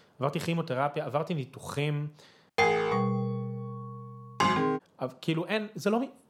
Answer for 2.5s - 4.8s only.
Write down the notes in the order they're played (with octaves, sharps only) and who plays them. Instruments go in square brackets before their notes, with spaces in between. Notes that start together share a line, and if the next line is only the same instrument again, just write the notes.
[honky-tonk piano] A1 [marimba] G#4 G#5 [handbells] A#4 G5 C7
[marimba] B2 G3 [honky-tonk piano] C#6
[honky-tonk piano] G#1 F#2 [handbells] C6
[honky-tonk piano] D#3 [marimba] C4 G#4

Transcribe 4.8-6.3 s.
כאילו אין, זה לא,